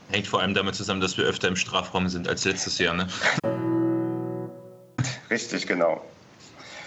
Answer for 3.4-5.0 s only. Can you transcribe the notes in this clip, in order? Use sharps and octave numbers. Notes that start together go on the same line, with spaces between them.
B2 E3 F#3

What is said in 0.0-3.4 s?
Hängt vor allem damit zusammen, dass wir öfter im Strafraum sind als letztes Jahr, ne?